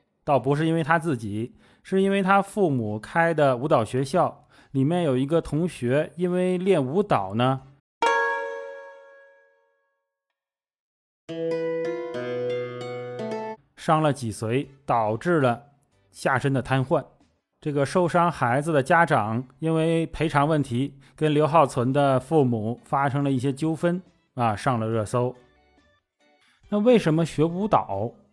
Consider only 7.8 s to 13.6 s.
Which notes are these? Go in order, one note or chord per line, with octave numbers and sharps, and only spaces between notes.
A#4 C#5
E3
B4
F4
B2
F5
F#5
A3
A4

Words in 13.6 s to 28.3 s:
伤了脊髓，导致了下身的瘫痪。这个受伤孩子的家长因为赔偿问题，跟刘浩存的父母发生了一些纠纷啊，上了热搜。那为什么学舞蹈